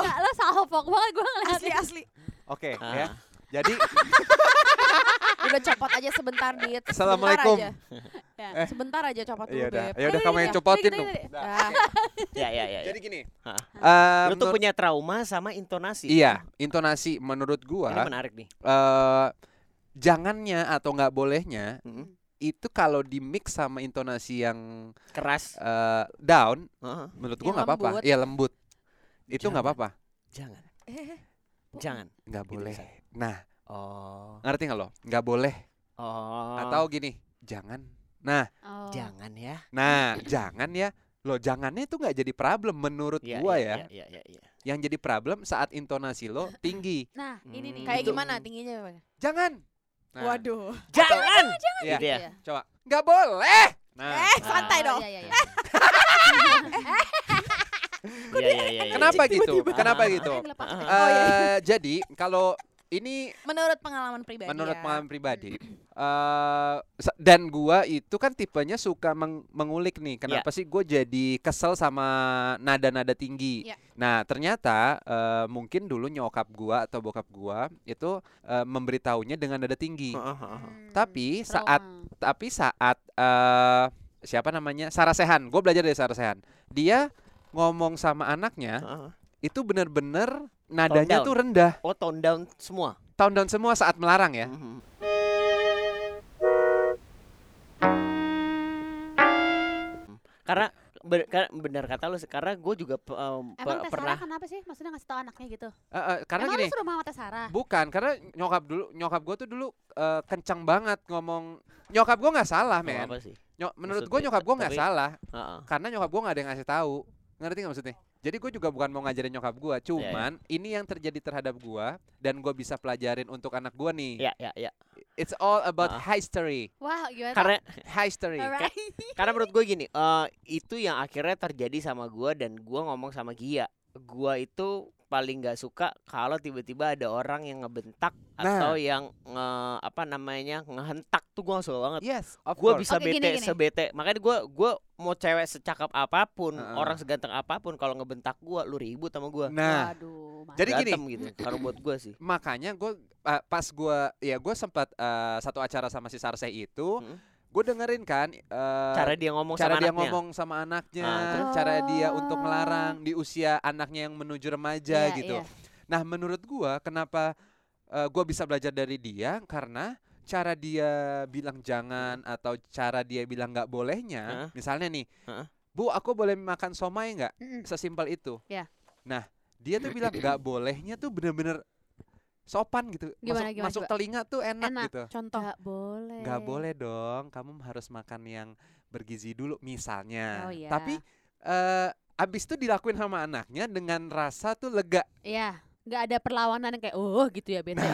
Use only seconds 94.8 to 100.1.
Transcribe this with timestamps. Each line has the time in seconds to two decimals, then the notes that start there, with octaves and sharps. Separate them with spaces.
95.04 G#4 D#5
96.41 F#4 A#4 B4 D#5
97.82 F#2 F#3 D#4
99.18 C#4 D4 E4 G4 F5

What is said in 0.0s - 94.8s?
Lu salfok banget gue ngeliat. Asli asli. Oke Ah. ya. Jadi Udah copot aja sebentar, Dit. Sebentar Assalamualaikum. aja. Ya. Eh. Sebentar aja copot dulu, ya udah, Beb. ya udah kamu yang udah. copotin udah. Nah, Ah. Ya, ya, ya. Jadi ya. gini. Eh, Lu tuh punya trauma sama intonasi. Iya, intonasi menurut Ini gua menarik nih. eh jangannya atau nggak bolehnya Mm. itu kalau di mix sama intonasi yang Keras. eh, down, Heeh. menurut gua nggak apa-apa. Iya lembut. Itu nggak Jangan. apa-apa. Jangan. Eh, Jangan. Nggak Gitu boleh. Nah, Oh. ngerti nggak lo? Nggak boleh. Oh. Atau gini, jangan. Nah, Oh. jangan ya. nah, jangan ya. Lo jangannya itu nggak jadi problem menurut Iya, gua iya, ya. Iya, iya, iya. Yang jadi problem saat intonasi lo tinggi. Nah, ini nih. Hmm. Kayak gimana tingginya? Jangan. Nah, Waduh. Jangan. Iya. Gitu ya. Iya. Coba. Nggak boleh. Nah, Eh, santai dong. Iya, iya, iya. Iya, iya, iya, iya. kenapa gitu? Kenapa Ah. gitu? Eh, Oh, iya. jadi kalau ini Menurut pengalaman pribadi menurut ya. pengalaman pribadi eh sa- dan gua itu kan tipenya suka meng- mengulik nih kenapa sih gue jadi kesel sama nada-nada tinggi Ya. nah ternyata eh, mungkin dulu nyokap gua atau bokap gua itu eh, memberitahunya dengan nada tinggi Heeh, heeh. Hmm, tapi saat tapi saat eh siapa namanya Sarasehan gue belajar dari Sarasehan dia ngomong sama anaknya Heeh. Itu bener-bener nadanya down. tuh rendah Oh, tone down semua. tone down semua saat melarang ya.